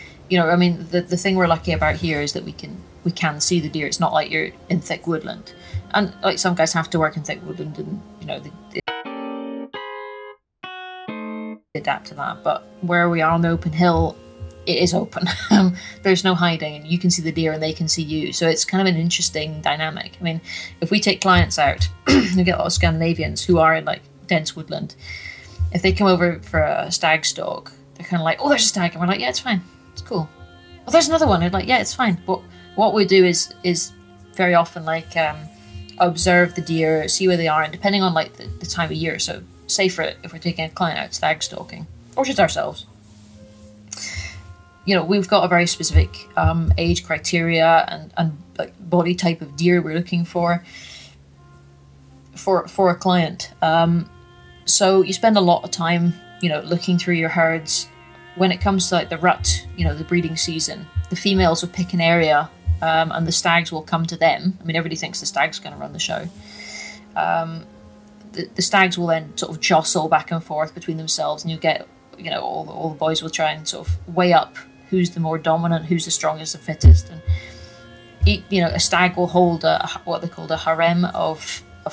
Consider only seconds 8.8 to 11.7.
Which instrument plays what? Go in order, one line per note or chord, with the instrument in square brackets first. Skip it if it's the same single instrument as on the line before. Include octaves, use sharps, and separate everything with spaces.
[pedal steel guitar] E4 A#4 F#5
A#3 C#4 G4 A4 D5
G#4 C5 B5
F#4
A3 D#4 C5